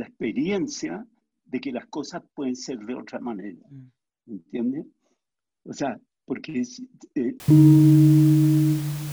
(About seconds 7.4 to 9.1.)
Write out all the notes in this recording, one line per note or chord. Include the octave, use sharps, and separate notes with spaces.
D3 D#4